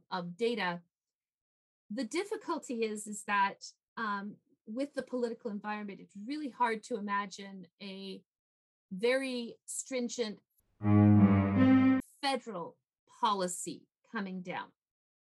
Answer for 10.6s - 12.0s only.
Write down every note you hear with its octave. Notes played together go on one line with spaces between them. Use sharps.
G#2
G2
C4